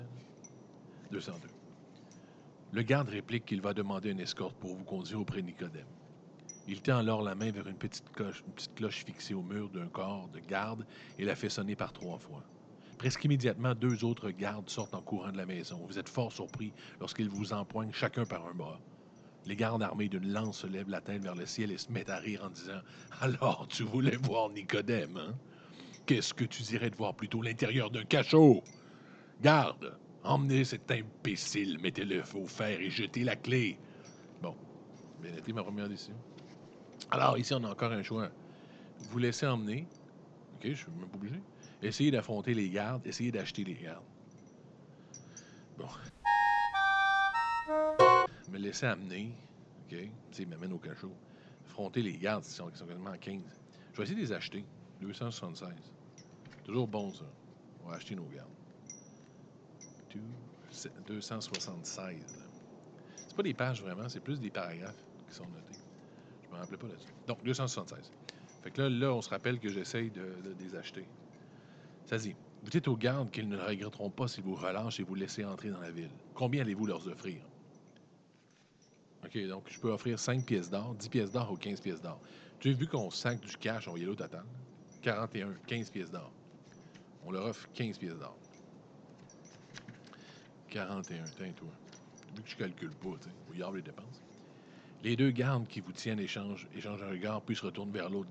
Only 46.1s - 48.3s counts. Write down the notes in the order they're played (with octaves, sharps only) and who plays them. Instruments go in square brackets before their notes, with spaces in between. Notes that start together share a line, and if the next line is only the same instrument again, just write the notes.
[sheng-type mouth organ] G#5 A#5
G5 D6
A#5 E6
D#4
[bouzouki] F#4 A#4 C5 [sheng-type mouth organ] F#6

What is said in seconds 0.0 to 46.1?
là. 202. Le garde réplique qu'il va demander une escorte pour vous conduire auprès de Nicodème. Il tend alors la main vers une petite cloche fixée au mur d'un corps de garde et la fait sonner par trois fois. Presque immédiatement, deux autres gardes sortent en courant de la maison. Vous êtes fort surpris lorsqu'ils vous empoignent chacun par un bras. Les gardes armés d'une lance se lèvent la tête vers le ciel et se mettent à rire en disant Alors, tu voulais voir Nicodème, hein? Qu'est-ce que tu dirais de voir plutôt l'intérieur d'un cachot? Garde, emmenez cet imbécile, mettez-le au fer et jetez la clé. Bon, bien été ma première décision. Alors, ici, on a encore un choix. Vous laissez emmener. OK, je suis même pas obligé. Essayez d'affronter les gardes, essayez d'acheter les gardes. Bon,